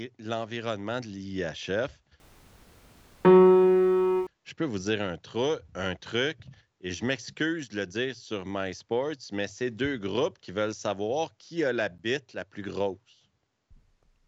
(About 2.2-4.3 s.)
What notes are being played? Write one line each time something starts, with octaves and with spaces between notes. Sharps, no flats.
F#3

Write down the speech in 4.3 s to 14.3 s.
je peux vous dire un, truc et je m'excuse de le dire sur MySports, mais c'est deux groupes qui veulent savoir qui a la bite la plus grosse.